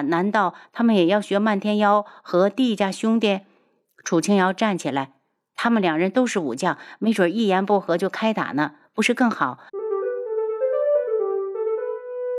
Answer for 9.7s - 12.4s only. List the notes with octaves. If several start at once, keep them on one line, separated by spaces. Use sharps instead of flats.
G4
A4
G4
B4
A4
A4
A4
C5
D5
D5
B4
A4
G4
A4
A4
B4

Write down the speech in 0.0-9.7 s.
难道他们也要学漫天妖和帝家兄弟？楚清瑶站起来，他们两人都是武将，没准一言不合就开打呢，不是更好？